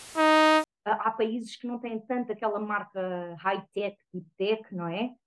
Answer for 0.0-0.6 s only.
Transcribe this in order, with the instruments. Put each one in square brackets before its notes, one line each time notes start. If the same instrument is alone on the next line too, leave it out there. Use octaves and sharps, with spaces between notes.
[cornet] D#4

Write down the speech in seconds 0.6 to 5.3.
há países que não têm tanto aquela marca high-tech, deep-tech, não é?